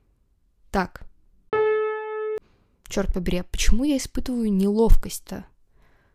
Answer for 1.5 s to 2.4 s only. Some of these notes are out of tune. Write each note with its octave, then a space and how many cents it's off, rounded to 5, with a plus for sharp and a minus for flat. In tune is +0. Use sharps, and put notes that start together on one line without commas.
A4 -40